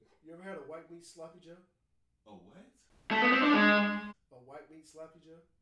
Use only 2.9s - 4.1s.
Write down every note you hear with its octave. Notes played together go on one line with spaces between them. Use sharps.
A3
B3
C4
D4
G#3